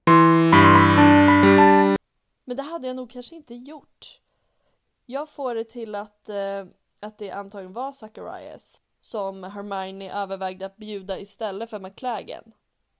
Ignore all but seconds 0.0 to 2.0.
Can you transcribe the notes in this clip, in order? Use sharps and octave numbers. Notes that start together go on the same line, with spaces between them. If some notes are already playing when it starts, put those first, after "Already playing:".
E3 C6
G2 B5
C6
B5
D4 A5
B5
G3
A5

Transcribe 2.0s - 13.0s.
Men det hade jag nog kanske inte gjort. Jag får det till att, eh, att det antagligen var Zacharias som Hermione övervägde att bjuda istället för McLagan.